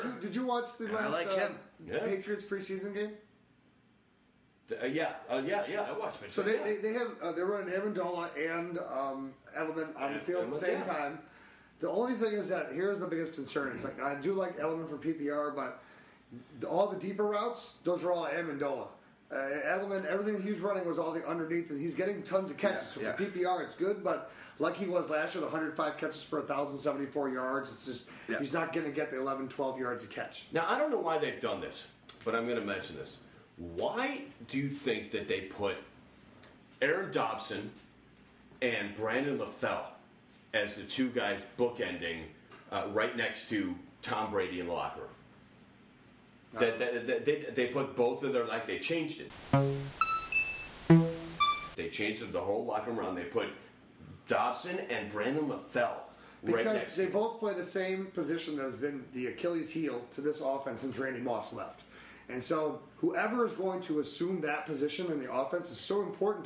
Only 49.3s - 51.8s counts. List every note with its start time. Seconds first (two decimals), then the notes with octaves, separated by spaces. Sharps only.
49.53 C#3
50.01 E6
50.32 E7
50.90 E3
51.40 D6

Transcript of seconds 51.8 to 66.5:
They changed the whole locker room around. They put Dobson and Brandon LaFell right Because next. they both play the same position that has been the Achilles heel to this offense since Randy Moss left. And so whoever is going to assume that position in the offense is so important